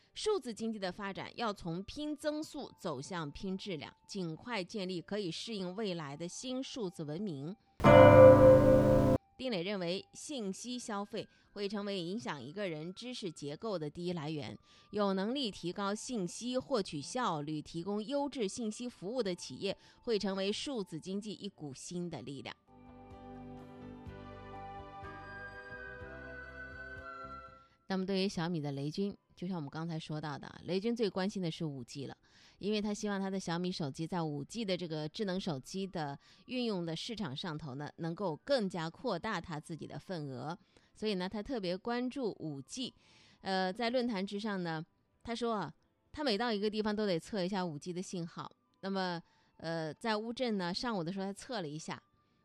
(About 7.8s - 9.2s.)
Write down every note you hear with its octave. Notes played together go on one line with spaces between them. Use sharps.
G#1 C3 D4 D5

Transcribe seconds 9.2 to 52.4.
丁磊认为，信息消费会成为影响一个人知识结构的第一来源。有能力提高信息获取效率、提供优质信息服务的企业，会成为数字经济一股新的力量。那么，对于小米的雷军。就像我们刚才说到的，雷军最关心的是五 G 了，因为他希望他的小米手机在五 G 的这个智能手机的运用的市场上头呢，能够更加扩大他自己的份额，所以呢，他特别关注五 G。呃，在论坛之上呢，他说啊，他每到一个地方都得测一下五 G 的信号。那么，呃，在乌镇呢，上午的时候他测了一下。